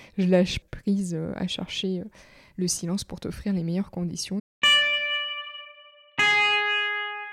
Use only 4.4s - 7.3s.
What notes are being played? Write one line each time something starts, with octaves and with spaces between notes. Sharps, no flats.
D5
G#4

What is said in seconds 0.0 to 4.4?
je lâche prise euh, à chercher euh, le silence pour t'offrir les meilleures conditions.